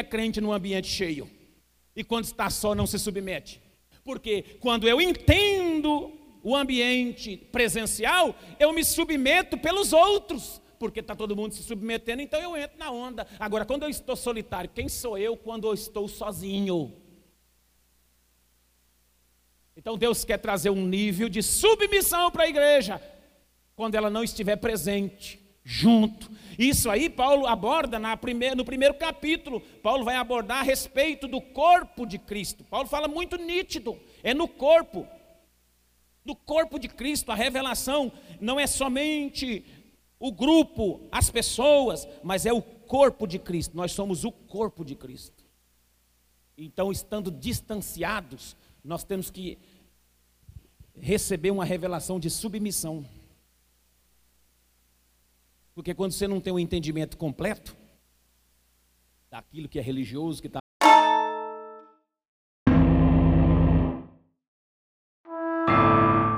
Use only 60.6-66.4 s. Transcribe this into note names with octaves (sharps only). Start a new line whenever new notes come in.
A3 D#4 A4
G1 D#2 E3 C4
E4
G1 F2 A2 D5 D6 E6 C7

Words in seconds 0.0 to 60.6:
é crente num ambiente cheio e quando está só não se submete? Porque quando eu entendo o ambiente presencial, eu me submeto pelos outros, porque está todo mundo se submetendo, então eu entro na onda. Agora, quando eu estou solitário, quem sou eu quando eu estou sozinho? Então Deus quer trazer um nível de submissão para a igreja, quando ela não estiver presente, junto. Isso aí Paulo aborda primeira, no primeiro capítulo. Paulo vai abordar a respeito do corpo de Cristo. Paulo fala muito nítido, é no corpo do corpo de Cristo. A revelação não é somente o grupo, as pessoas, mas é o corpo de Cristo. Nós somos o corpo de Cristo. Então, estando distanciados, nós temos que receber uma revelação de submissão. Porque quando você não tem um entendimento completo daquilo que é religioso, que está